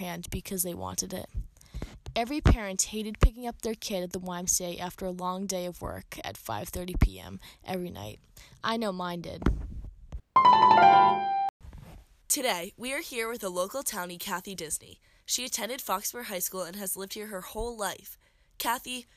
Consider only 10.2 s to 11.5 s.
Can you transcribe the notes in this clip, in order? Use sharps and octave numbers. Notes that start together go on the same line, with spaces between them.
C6
B5
A5
B5
A5
F5
G5
G5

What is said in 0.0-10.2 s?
hand because they wanted it. Every parent hated picking up their kid at the YMCA after a long day of work at 5:30 p.m. every night. I know mine did.